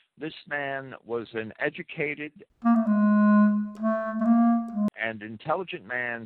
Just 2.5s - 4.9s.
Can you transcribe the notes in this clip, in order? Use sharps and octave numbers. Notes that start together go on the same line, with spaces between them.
A#3
A3
G#3
A3
A3
A#3
G#3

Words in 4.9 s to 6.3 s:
and intelligent man